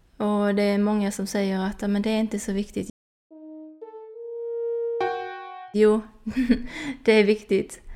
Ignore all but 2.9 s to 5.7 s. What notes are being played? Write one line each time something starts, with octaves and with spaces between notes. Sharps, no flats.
D#4
A4
A#4
F#4 G5